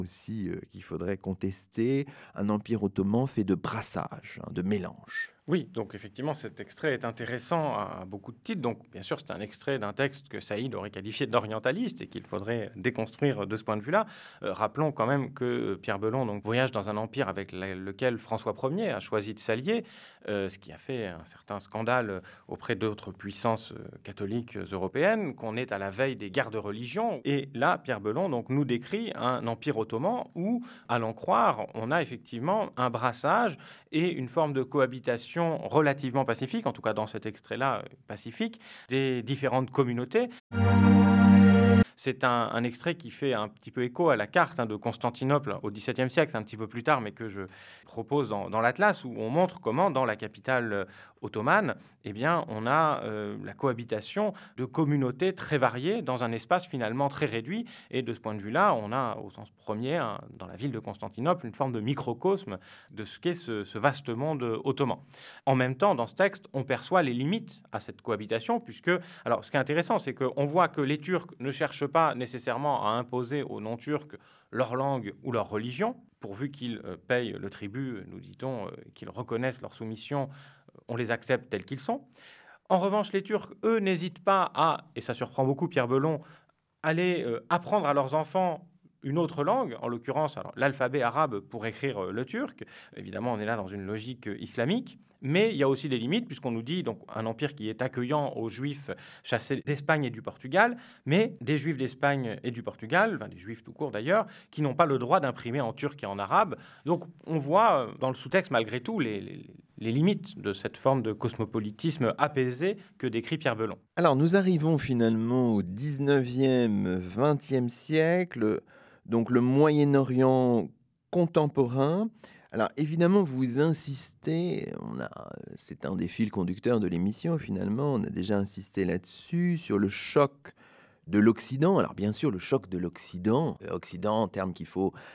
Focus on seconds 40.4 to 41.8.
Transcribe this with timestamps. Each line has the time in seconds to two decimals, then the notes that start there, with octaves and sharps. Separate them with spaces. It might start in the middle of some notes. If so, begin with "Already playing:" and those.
40.50 G2 G3 A#3 A#4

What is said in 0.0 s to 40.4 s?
aussi euh, qu'il faudrait contester, un empire ottoman fait de brassage, hein, de mélange. Oui, donc effectivement, cet extrait est intéressant à beaucoup de titres. Donc, bien sûr, c'est un extrait d'un texte que Saïd aurait qualifié d'orientaliste et qu'il faudrait déconstruire de ce point de vue-là. Euh, rappelons quand même que Pierre Belon donc, voyage dans un empire avec lequel François Ier a choisi de s'allier, euh, ce qui a fait un certain scandale auprès d'autres puissances euh, catholiques européennes, qu'on est à la veille des guerres de religion. Et là, Pierre Belon donc, nous décrit un empire ottoman où, à l'en croire, on a effectivement un brassage et une forme de cohabitation relativement pacifique, en tout cas dans cet extrait-là euh, pacifique, des différentes communautés.